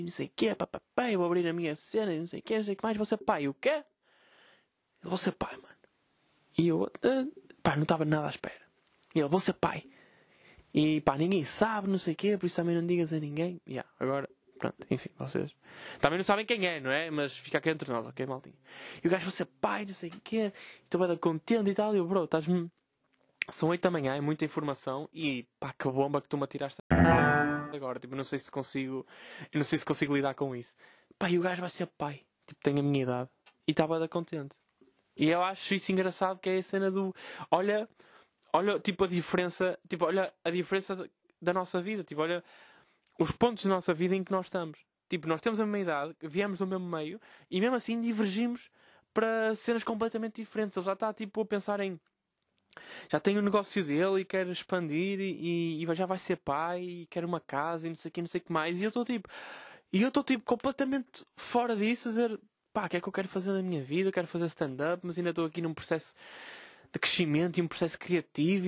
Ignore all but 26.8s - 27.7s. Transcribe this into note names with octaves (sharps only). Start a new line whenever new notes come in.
E2
F2
E3
B2
D3